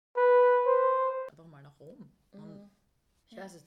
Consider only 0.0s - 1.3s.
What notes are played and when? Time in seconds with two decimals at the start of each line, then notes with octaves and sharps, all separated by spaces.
0.17 B4
0.66 C5